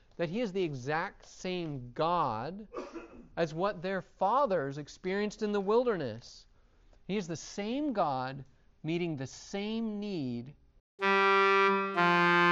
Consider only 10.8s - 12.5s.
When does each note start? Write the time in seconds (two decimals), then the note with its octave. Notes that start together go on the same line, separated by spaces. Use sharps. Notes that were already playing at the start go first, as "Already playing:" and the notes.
11.01 G3
11.96 F3